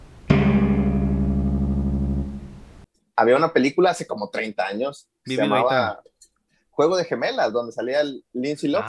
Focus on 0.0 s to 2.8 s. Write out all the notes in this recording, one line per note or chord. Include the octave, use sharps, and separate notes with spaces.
C#2 G3 G#3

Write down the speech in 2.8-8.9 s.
Había una película hace como 30 años. se llamaba. Juego de Gemelas, donde salía el Lindsay Lohan.